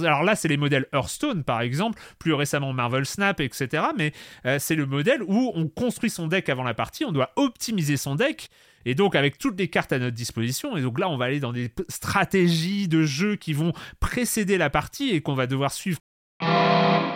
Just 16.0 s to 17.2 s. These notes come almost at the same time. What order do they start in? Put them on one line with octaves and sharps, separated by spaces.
E3 G3 F4 C#4 E4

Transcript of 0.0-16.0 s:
Alors là, c'est les modèles Hearthstone, par exemple, plus récemment Marvel Snap, etc. Mais euh, c'est le modèle où on construit son deck avant la partie, on doit optimiser son deck, et donc avec toutes les cartes à notre disposition, et donc là on va aller dans des stratégies de jeu qui vont précéder la partie et qu'on va devoir suivre